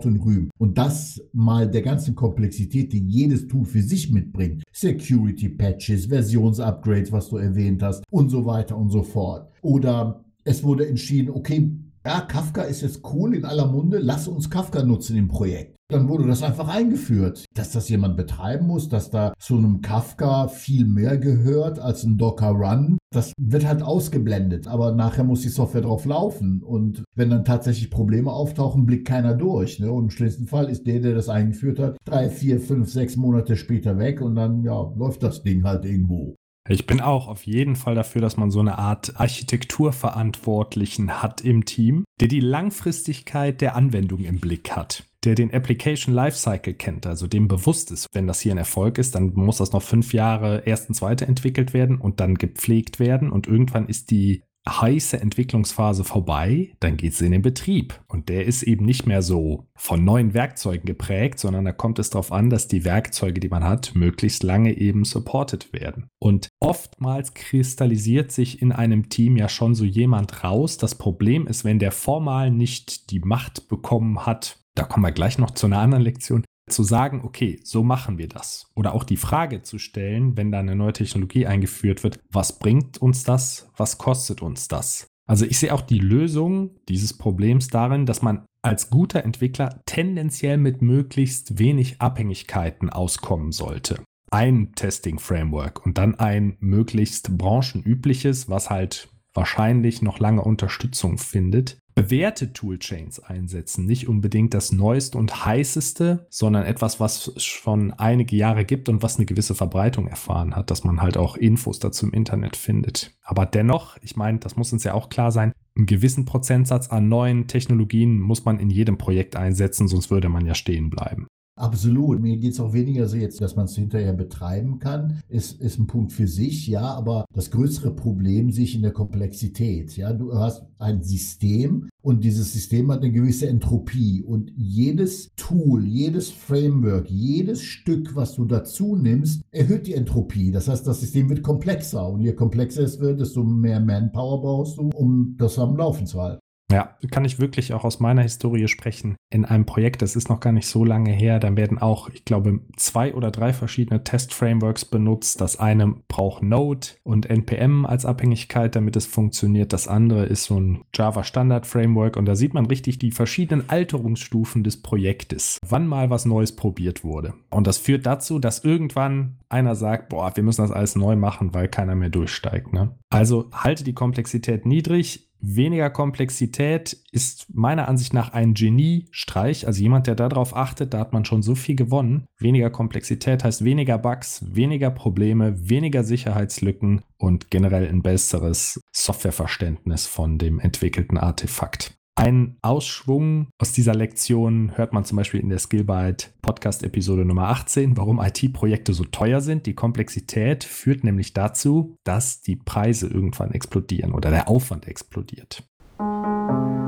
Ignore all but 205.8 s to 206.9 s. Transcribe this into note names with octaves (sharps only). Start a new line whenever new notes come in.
G#3
G#3
C3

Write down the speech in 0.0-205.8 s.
und Rüben. Und das mal der ganzen Komplexität, die jedes Tool für sich mitbringt. Security Patches, Versionsupgrades, was du erwähnt hast und so weiter und so fort. Oder es wurde entschieden, okay, ja, Kafka ist jetzt cool in aller Munde, lass uns Kafka nutzen im Projekt. Dann wurde das einfach eingeführt, dass das jemand betreiben muss, dass da zu einem Kafka viel mehr gehört als ein Docker Run. Das wird halt ausgeblendet, aber nachher muss die Software drauf laufen. Und wenn dann tatsächlich Probleme auftauchen, blickt keiner durch. Ne? Und im schlimmsten Fall ist der, der das eingeführt hat, drei, vier, fünf, sechs Monate später weg und dann ja, läuft das Ding halt irgendwo. Ich bin auch auf jeden Fall dafür, dass man so eine Art Architekturverantwortlichen hat im Team, der die Langfristigkeit der Anwendung im Blick hat der den Application Lifecycle kennt, also dem bewusst ist, wenn das hier ein Erfolg ist, dann muss das noch fünf Jahre erstens weiterentwickelt werden und dann gepflegt werden und irgendwann ist die heiße Entwicklungsphase vorbei, dann geht es in den Betrieb. Und der ist eben nicht mehr so von neuen Werkzeugen geprägt, sondern da kommt es darauf an, dass die Werkzeuge, die man hat, möglichst lange eben supported werden. Und oftmals kristallisiert sich in einem Team ja schon so jemand raus. Das Problem ist, wenn der formal nicht die Macht bekommen hat, da kommen wir gleich noch zu einer anderen Lektion, zu sagen, okay, so machen wir das. Oder auch die Frage zu stellen, wenn da eine neue Technologie eingeführt wird, was bringt uns das, was kostet uns das? Also ich sehe auch die Lösung dieses Problems darin, dass man als guter Entwickler tendenziell mit möglichst wenig Abhängigkeiten auskommen sollte. Ein Testing-Framework und dann ein möglichst branchenübliches, was halt wahrscheinlich noch lange Unterstützung findet, bewährte Toolchains einsetzen. Nicht unbedingt das neueste und heißeste, sondern etwas, was schon einige Jahre gibt und was eine gewisse Verbreitung erfahren hat, dass man halt auch Infos dazu im Internet findet. Aber dennoch, ich meine, das muss uns ja auch klar sein, einen gewissen Prozentsatz an neuen Technologien muss man in jedem Projekt einsetzen, sonst würde man ja stehen bleiben. Absolut. Mir geht es auch weniger so jetzt, dass man es hinterher betreiben kann. Ist, ist ein Punkt für sich, ja, aber das größere Problem sich in der Komplexität. Ja, du hast ein System und dieses System hat eine gewisse Entropie und jedes Tool, jedes Framework, jedes Stück, was du dazu nimmst, erhöht die Entropie. Das heißt, das System wird komplexer und je komplexer es wird, desto mehr Manpower brauchst du, um das am Laufen zu halten. Ja, kann ich wirklich auch aus meiner Historie sprechen. In einem Projekt, das ist noch gar nicht so lange her, dann werden auch, ich glaube, zwei oder drei verschiedene Test-Frameworks benutzt. Das eine braucht Node und NPM als Abhängigkeit, damit es funktioniert. Das andere ist so ein Java-Standard-Framework und da sieht man richtig die verschiedenen Alterungsstufen des Projektes, wann mal was Neues probiert wurde. Und das führt dazu, dass irgendwann einer sagt, boah, wir müssen das alles neu machen, weil keiner mehr durchsteigt. Ne? Also halte die Komplexität niedrig Weniger Komplexität ist meiner Ansicht nach ein Geniestreich. Also jemand, der darauf achtet, da hat man schon so viel gewonnen. Weniger Komplexität heißt weniger Bugs, weniger Probleme, weniger Sicherheitslücken und generell ein besseres Softwareverständnis von dem entwickelten Artefakt. Ein Ausschwung aus dieser Lektion hört man zum Beispiel in der Skillbyte Podcast Episode Nummer 18, warum IT-Projekte so teuer sind. Die Komplexität führt nämlich dazu, dass die Preise irgendwann explodieren oder der Aufwand explodiert.